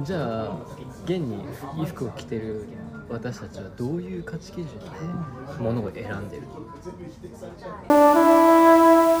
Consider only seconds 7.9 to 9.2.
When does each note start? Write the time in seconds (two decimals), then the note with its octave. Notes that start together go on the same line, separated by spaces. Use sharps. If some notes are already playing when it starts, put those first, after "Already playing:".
Already playing: D4
8.16 E4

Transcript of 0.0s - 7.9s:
じゃあ現に衣服を着てる私たちはどういう価値基準で物を選んでる